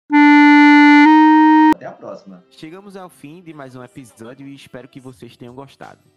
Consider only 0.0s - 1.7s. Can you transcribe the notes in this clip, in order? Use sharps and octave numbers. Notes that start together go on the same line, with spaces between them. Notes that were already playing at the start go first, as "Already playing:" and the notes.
D4
D#4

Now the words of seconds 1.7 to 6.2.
Até a próxima. Chegamos ao fim de mais um episódio e espero que vocês tenham gostado.